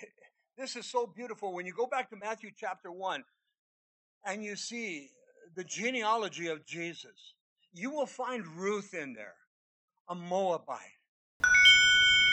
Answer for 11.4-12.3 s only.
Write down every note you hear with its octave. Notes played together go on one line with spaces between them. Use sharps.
F#6
C#7
G7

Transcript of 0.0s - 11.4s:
this is so beautiful. When you go back to Matthew chapter 1 and you see the genealogy of Jesus, you will find Ruth in there, a Moabite.